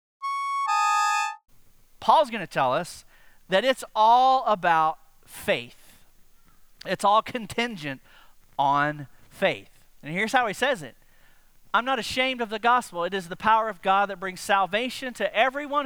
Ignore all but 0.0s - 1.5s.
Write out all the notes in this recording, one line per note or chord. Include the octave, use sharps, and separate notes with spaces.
C#6
G#5 A5 D#6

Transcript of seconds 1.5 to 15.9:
Paul's going to tell us that it's all about faith. It's all contingent on faith. And here's how he says it I'm not ashamed of the gospel. It is the power of God that brings salvation to everyone